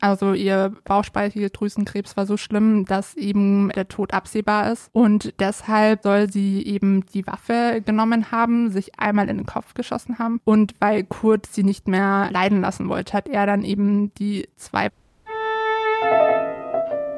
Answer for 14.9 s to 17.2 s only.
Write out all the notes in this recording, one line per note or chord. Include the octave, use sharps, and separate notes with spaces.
A4
F5
E5
D#5
E5
E5
D5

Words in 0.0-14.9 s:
Also ihr Bauchspeicheldrüsenkrebs war so schlimm, dass eben der Tod absehbar ist. Und deshalb soll sie eben die Waffe genommen haben, sich einmal in den Kopf geschossen haben. Und weil Kurt sie nicht mehr leiden lassen wollte, hat er dann eben die zwei